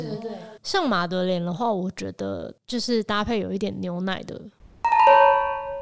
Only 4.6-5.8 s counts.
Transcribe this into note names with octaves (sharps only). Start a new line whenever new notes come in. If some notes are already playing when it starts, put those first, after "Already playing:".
A#5
A5
B5
C#5